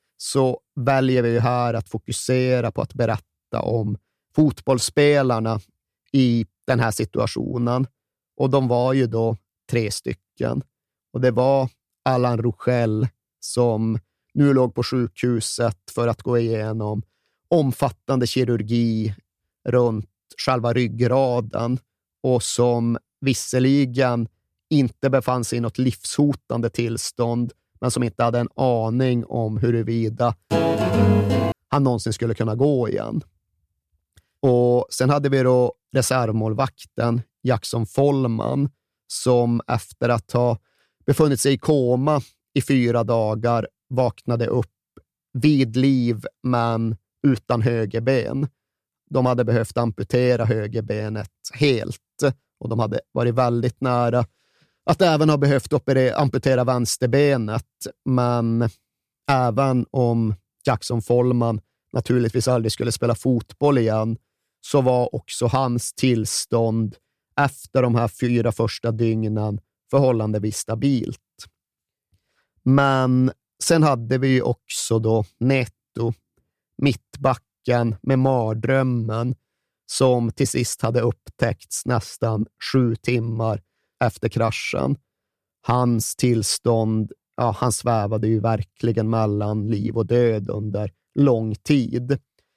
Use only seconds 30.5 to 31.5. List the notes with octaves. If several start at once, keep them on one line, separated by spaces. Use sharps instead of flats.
C#3 E3 A3 C4 C#4
F#2 A2 F3 F#3
G2 G#3 A#3
A#2 E3 A3 C4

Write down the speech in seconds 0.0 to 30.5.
så väljer vi här att fokusera på att berätta om fotbollsspelarna i den här situationen. Och de var ju då tre stycken. Och det var Allan Rochelle som nu låg på sjukhuset för att gå igenom omfattande kirurgi runt själva ryggraden och som visserligen inte befann sig i något livshotande tillstånd, men som inte hade en aning om huruvida